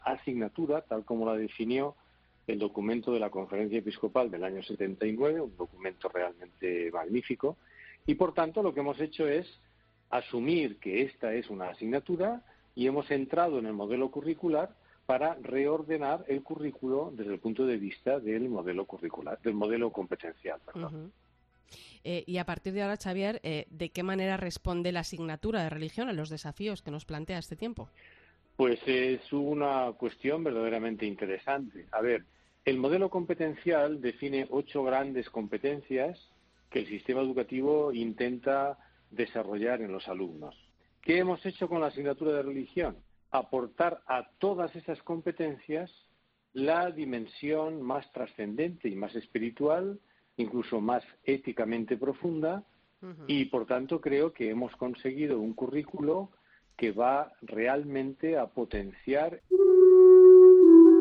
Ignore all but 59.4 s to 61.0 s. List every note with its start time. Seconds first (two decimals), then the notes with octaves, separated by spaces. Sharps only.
59.51 F#4
59.58 G4
59.66 F#4
60.61 E4
60.84 F#4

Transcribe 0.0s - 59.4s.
asignatura tal como la definió el documento de la conferencia episcopal del año 79, un documento realmente magnífico, y por tanto lo que hemos hecho es asumir que esta es una asignatura y hemos entrado en el modelo curricular para reordenar el currículo desde el punto de vista del modelo curricular, del modelo competencial. Perdón. Eh, y a partir de ahora, Xavier, eh, ¿de qué manera responde la asignatura de religión a los desafíos que nos plantea este tiempo? Pues es una cuestión verdaderamente interesante. A ver, el modelo competencial define ocho grandes competencias que el sistema educativo intenta desarrollar en los alumnos. ¿Qué hemos hecho con la asignatura de religión? Aportar a todas esas competencias la dimensión más trascendente y más espiritual, incluso más éticamente profunda, y por tanto creo que hemos conseguido un currículo que va realmente a potenciar